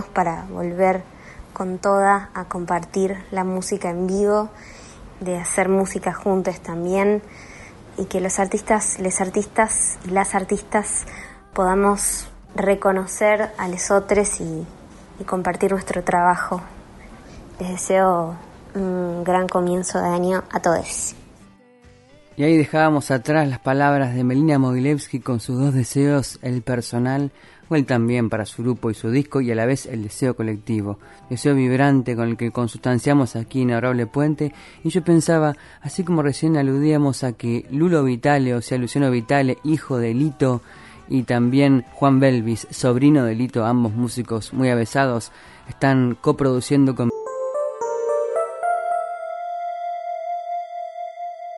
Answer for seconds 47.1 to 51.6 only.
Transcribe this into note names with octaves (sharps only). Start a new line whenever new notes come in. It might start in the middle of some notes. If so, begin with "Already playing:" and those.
Already playing: G4 A4
C5
D5
A#4
D5
E5
F5
E5